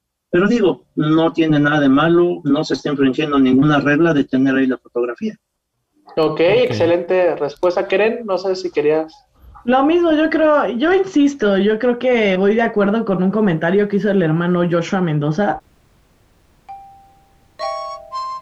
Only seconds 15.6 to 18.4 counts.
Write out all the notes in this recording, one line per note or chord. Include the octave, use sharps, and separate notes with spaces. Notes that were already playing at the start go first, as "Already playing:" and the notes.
G5
D#5 E5 G5 C#6
C6